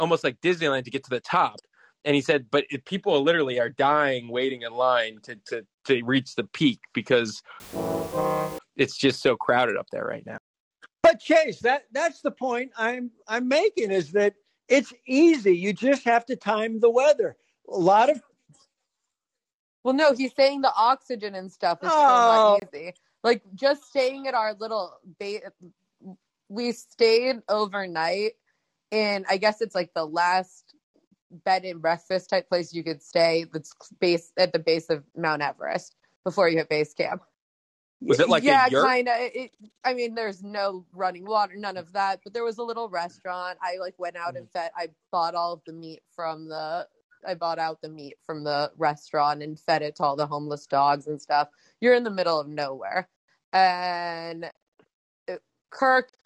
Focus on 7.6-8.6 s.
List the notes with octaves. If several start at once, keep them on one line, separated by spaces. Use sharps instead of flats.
F#2 A2 E3
D#3 F#3 C5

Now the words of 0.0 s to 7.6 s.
almost like Disneyland, to get to the top. And he said, but people literally are dying waiting in line to, to to reach the peak because